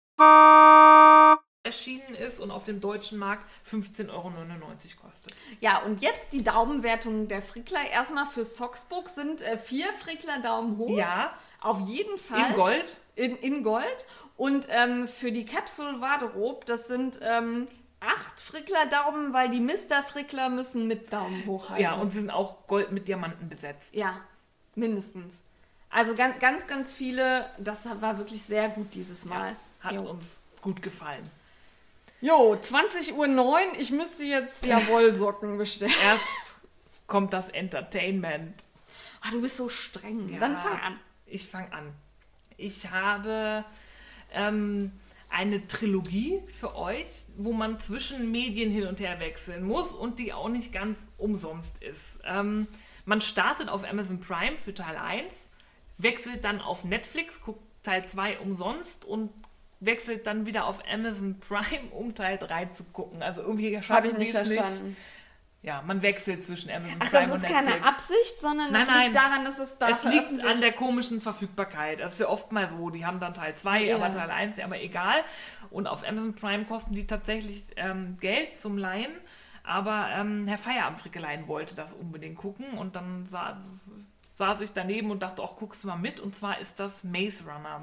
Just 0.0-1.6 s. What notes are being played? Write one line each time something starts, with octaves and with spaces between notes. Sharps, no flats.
D#4 D6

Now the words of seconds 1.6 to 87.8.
erschienen ist und auf dem deutschen Markt 15,99 Euro kostet. Ja, und jetzt die Daumenwertungen der Frickler. Erstmal für Socksbook sind äh, vier Frickler Daumen hoch. Ja, Auf jeden Fall. in Gold. In, in Gold. Und ähm, für die Capsule Garderobe, das sind ähm, acht Frickler Daumen, weil die Mr. Frickler müssen mit Daumen hochhalten. Ja, und sie sind auch Gold mit Diamanten besetzt. Ja, mindestens. Also ganz, ganz, ganz viele. Das war wirklich sehr gut dieses Mal. Hat Jo. uns gut gefallen. Jo, 20.09 Uhr. Ich müsste jetzt ja Wollsocken bestellen. Erst kommt das Entertainment. Ah, du bist so streng. Ja. Dann fang an. Ich fange an. Ich habe ähm, eine Trilogie für euch, wo man zwischen Medien hin und her wechseln muss und die auch nicht ganz umsonst ist. Ähm, man startet auf Amazon Prime für Teil 1, wechselt dann auf Netflix, guckt Teil 2 umsonst und wechselt dann wieder auf Amazon Prime, um Teil 3 zu gucken. Also irgendwie Habe ich nicht verstanden. Nicht. Ja, man wechselt zwischen Amazon Ach, Prime das und ist Netflix. keine Absicht, sondern Nein, es nein. liegt daran, dass es da Es liegt an der komischen Verfügbarkeit. Das ist ja oft mal so. Die haben dann Teil 2, Ja. aber Teil 1, ja, aber egal. Und auf Amazon Prime kosten die tatsächlich ähm, Geld zum Leihen. Aber ähm, Herr Feierabendfrickelein wollte das unbedingt gucken und dann sa saß ich daneben und dachte, auch guckst du mal mit. Und zwar ist das Maze Runner.